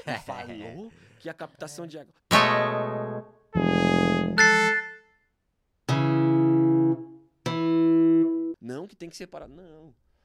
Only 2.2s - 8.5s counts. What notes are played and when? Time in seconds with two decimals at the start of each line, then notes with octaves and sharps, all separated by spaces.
2.31 B2 G#3 A3 C#5 D#5
3.55 F1 E3 F3 G#3 G#4
4.38 A4 F#6 A6 C7
5.89 C#3 E3
7.46 E3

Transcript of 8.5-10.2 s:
Não, que tem que separar. Não.